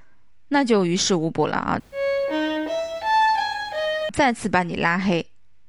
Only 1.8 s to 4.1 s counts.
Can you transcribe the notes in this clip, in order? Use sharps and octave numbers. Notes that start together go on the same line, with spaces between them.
C#5
D#4
E5
A5
G#5
D#5